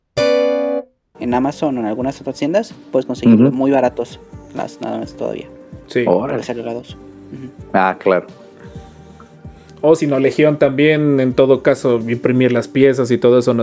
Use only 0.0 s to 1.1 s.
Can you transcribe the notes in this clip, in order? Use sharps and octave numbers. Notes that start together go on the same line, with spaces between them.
B3 C#4 B4 D5 F5